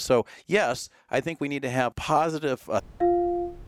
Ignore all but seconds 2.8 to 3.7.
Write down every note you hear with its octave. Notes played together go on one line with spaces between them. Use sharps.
F4 F5